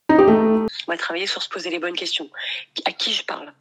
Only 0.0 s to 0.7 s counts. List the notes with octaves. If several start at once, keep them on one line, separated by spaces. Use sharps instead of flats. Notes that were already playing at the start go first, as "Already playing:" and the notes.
D#4
G4
A3